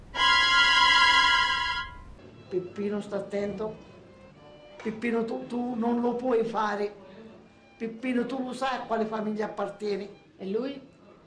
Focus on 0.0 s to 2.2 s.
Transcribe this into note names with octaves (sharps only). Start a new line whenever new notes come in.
B5 C6 F6 G#6